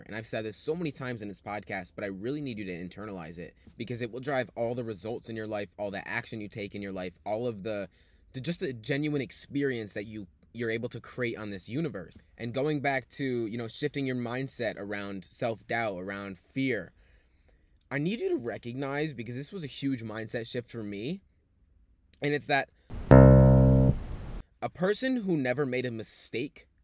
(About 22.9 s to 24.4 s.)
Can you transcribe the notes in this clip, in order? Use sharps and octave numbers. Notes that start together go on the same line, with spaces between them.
C2